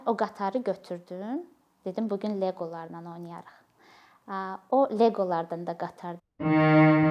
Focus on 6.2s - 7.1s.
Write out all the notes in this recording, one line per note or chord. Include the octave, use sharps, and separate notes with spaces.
D#3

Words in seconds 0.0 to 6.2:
o qatarı götürdüm Dedim bu gün legolarla oynayarıq. O legolardan da qatar